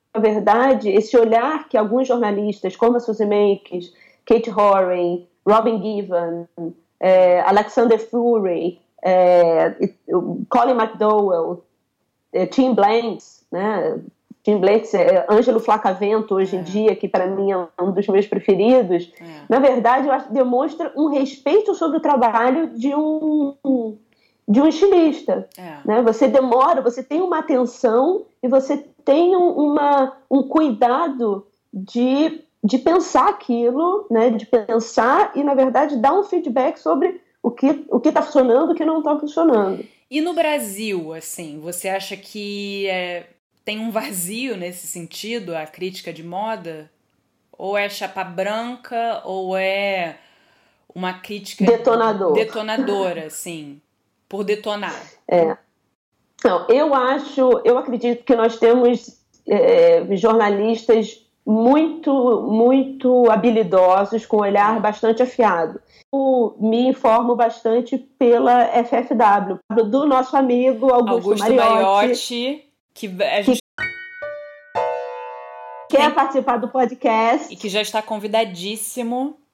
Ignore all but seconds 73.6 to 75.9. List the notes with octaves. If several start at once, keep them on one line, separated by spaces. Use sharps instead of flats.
F#6 A#6 C#7
D5
B4 C#5 D#5 F5 A5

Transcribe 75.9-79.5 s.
quer tem... participar do podcast. E que já está convidadíssimo.